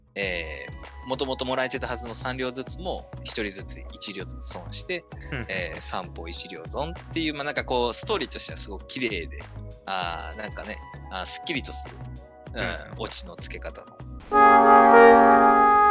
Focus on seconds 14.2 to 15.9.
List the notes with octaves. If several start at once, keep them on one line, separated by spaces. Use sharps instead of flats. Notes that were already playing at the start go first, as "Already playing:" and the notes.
A#3 C#4 G4 G#4
G#4
A#4
G#4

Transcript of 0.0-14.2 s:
えー、もともともらえてたはずの3両ずつも1人ずつ1両ずつ損して、えー、3歩1両損っていう、まあ、なんかこう、ストーリーとしてはすごく綺麗で、あーなんかね、あーすっきりとする、うんうんオチのつけ方の。